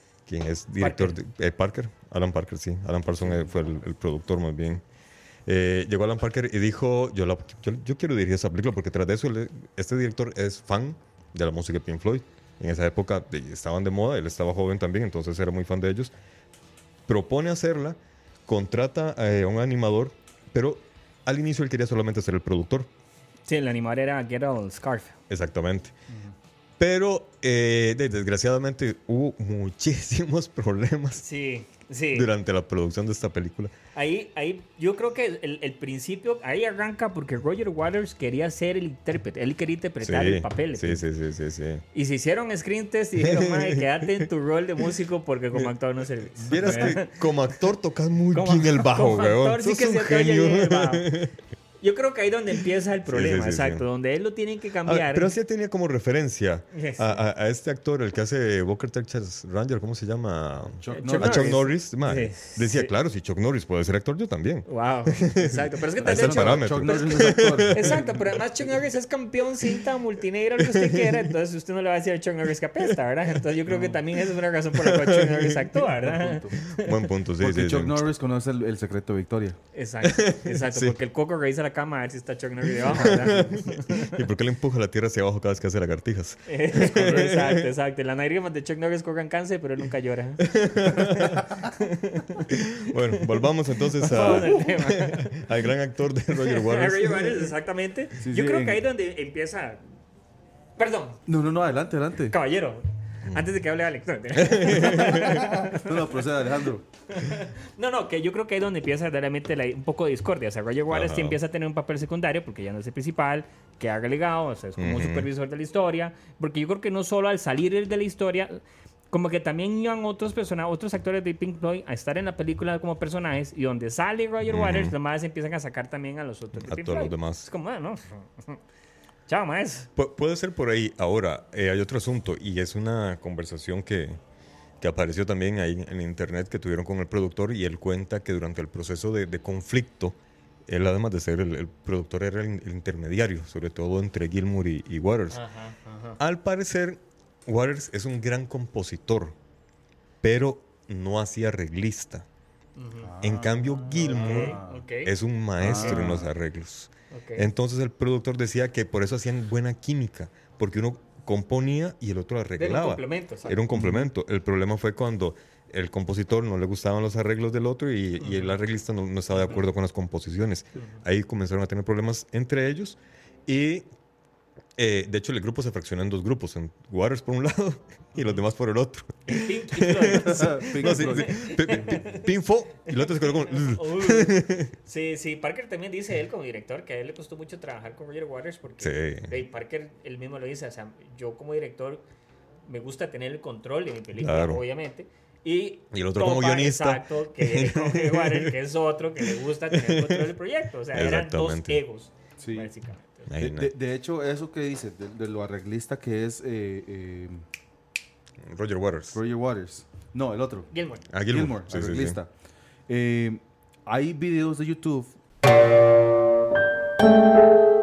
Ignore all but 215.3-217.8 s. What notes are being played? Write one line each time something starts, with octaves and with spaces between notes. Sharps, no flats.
A#2 C#3 F#5 D7
D5 G6
G#3 A3 G5
G#4 A4 E5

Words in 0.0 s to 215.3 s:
quien es director Parker. de eh, Parker. Alan Parker, sí. Alan Parson eh, fue el, el productor más bien. Eh, llegó Alan Parker y dijo, yo, la- yo, yo quiero dirigir esa película porque tras de eso este director es fan de la música de Pink Floyd. En esa época estaban de moda, él estaba joven también, entonces era muy fan de ellos. Propone hacerla, contrata eh, a un animador, pero al inicio él quería solamente ser el productor. Sí, el animador era Gerald Scarf. Exactamente. Pero eh, de- desgraciadamente hubo muchísimos problemas Sí, sí. durante la producción de esta película. Ahí, ahí, yo creo que el, el principio, ahí arranca porque Roger Waters quería ser el intérprete, él quería interpretar el papel. Sí, sí, sí, sí, sí. Y se hicieron screen test y dijeron, madre, quédate en tu rol de músico porque como actor no servís. Vieras que como actor tocas muy Como- bien el bajo, como weón. actor sí que un se te oye genio. bien el bajo. Yo creo que ahí donde empieza el problema, sí, sí, exacto, sí. donde él lo tienen que Ah, cambiar. pero sí tenía como referencia Yes. a, a- a este actor, el que hace Booker Texas Ranger, ¿cómo se llama? Chuck Eh, Norris. A Chuck Norris. Decía, Sí. claro, si Chuck Norris puede ser actor, yo también. Wow, exacto. Pero es que vez parámetro. Chuck Norris es actor. Exacto, pero además Chuck Norris es campeón cinta multinegra, lo que usted quiera, entonces usted no le va a decir a Chuck Norris que apesta, ¿verdad? Entonces yo creo que también esa es una razón por la cual Chuck Norris actúa, ¿verdad? Buen punto, sí, Porque sí. Chuck sí. Norris conoce el, el secreto de Victoria. Exacto, exacto, Sí. porque el coco revisa la cama a ver si está Chuck Norris debajo, ¿verdad? ¿Y por qué le empuja la tierra hacia abajo cada vez que hace lagartijas? exacto, exacto. Las lágrimas de Chuck Norris corran cáncer, pero él nunca llora. Bueno, volvamos entonces a, al tema. al gran actor de Roger Waters. Roger Waters, exactamente. Sí, Yo sí, creo en- que ahí es donde empieza... Perdón, No, no, no, adelante, adelante. caballero. Antes de que hable Alex. No, No, proceda, Alejandro. No, no, que yo creo que ahí es donde empieza realmente la- un poco de discordia. O sea, Roger Waters empieza a tener un papel secundario porque ya no es el principal, que ha relegado, o sea, es como un supervisor de la historia. Porque yo creo que no solo al salir él de la historia, como que también iban otros personajes, otros actores de Pink Floyd a estar en la película como personajes y donde sale Roger Waters, los más empiezan a sacar también a los otros de A Pink todos los Floyd. demás. Es como, ah, no. Chao, más. Pu- puede ser por ahí. Ahora, eh, hay otro asunto y es una conversación que, que apareció también ahí en internet que tuvieron con el productor y él cuenta que durante el proceso de, de conflicto, él además de ser el, el productor era el, el intermediario, sobre todo entre Gilmour y, y Waters. Al parecer, Waters es un gran compositor, pero no hacía arreglista. En cambio, Gilmour Ok. es un maestro en los arreglos. Entonces el productor decía que por eso hacían buena química, porque uno componía y el otro arreglaba. complemento, exacto. Era un complemento. El problema fue cuando el compositor no le gustaban los arreglos del otro y, y el arreglista no, no estaba de acuerdo con las composiciones. Ahí comenzaron a tener problemas entre ellos y eh, de hecho el grupo se fraccionó en dos grupos, en Waters por un lado y los demás por el otro. Pink, No, sí, sí. Pinfo y el otro se quedó como... Uy. Sí, sí, Parker también dice él como director que a él le costó mucho trabajar con Roger Waters porque Sí. hey, Parker él mismo lo dice, o sea, yo como director me gusta tener el control de mi película, Claro. obviamente. Y, Y el otro como guionista. Exacto, que Roger Waters, que es otro que le gusta tener el control del proyecto. O sea, eran dos egos, Sí. básicamente. De, no. de- de hecho, eso que dice, de, de lo arreglista que es eh, eh, Roger Waters. Roger Waters. No, el otro. Gilmore. Ah. Gilmore, Sí, sí, sí. arreglista. Eh, hay videos de YouTube